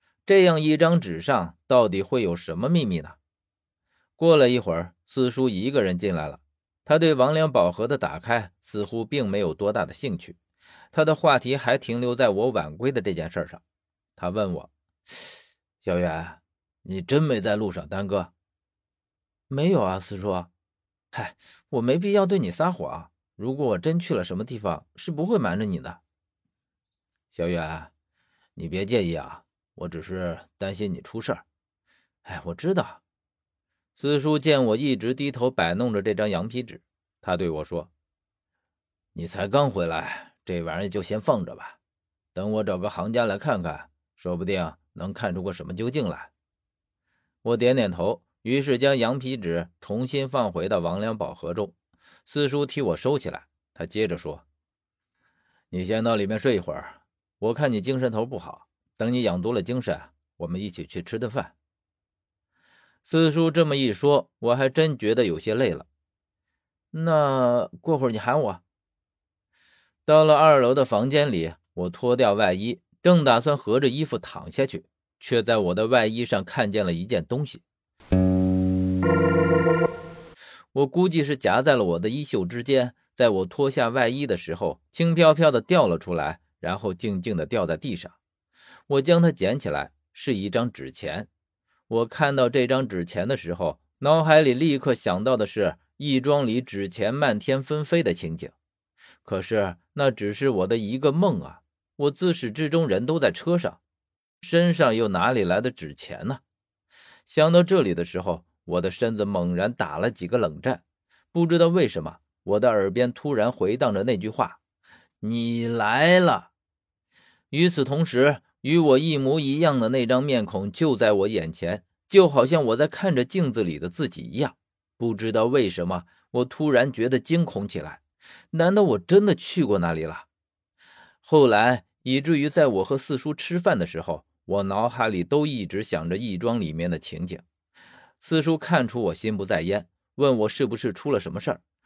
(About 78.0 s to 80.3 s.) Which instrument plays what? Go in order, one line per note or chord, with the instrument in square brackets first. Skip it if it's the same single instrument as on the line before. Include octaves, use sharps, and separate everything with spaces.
[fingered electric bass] F#2
[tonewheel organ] E3 F4 A#4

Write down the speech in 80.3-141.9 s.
我估计是夹在了我的衣袖之间，在我脱下外衣的时候，轻飘飘的掉了出来，然后静静的掉在地上。我将它捡起来，是一张纸钱。我看到这张纸钱的时候，脑海里立刻想到的是义庄里纸钱漫天纷飞的情景。可是那只是我的一个梦啊！我自始至终人都在车上，身上又哪里来的纸钱呢？想到这里的时候，我的身子猛然打了几个冷战。不知道为什么，我的耳边突然回荡着那句话：“你来了。”与此同时，与我一模一样的那张面孔就在我眼前，就好像我在看着镜子里的自己一样。不知道为什么，我突然觉得惊恐起来。难道我真的去过那里了？后来，以至于在我和四叔吃饭的时候，我脑海里都一直想着义庄里面的情景。四叔看出我心不在焉，问我是不是出了什么事儿。